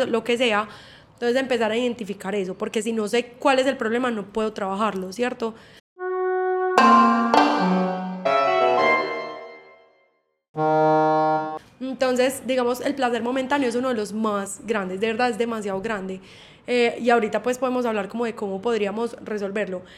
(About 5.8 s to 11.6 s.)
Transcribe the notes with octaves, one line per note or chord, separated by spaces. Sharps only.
F#4
A#3 C4
D4 G4
F#3
C#3 E5
F#4
B2
D#2 C6
D#3